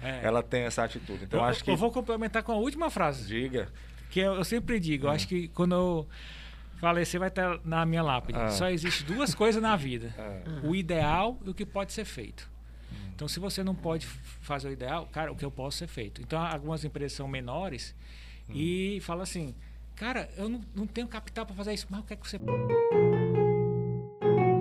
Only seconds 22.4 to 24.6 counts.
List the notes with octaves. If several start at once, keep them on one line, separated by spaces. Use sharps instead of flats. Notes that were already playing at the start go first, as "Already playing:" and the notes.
Already playing: B1 A2
B4
A#4
B1 A#2 F3 G#4
A4
G#4
B1 A2 F3 G#4
F#4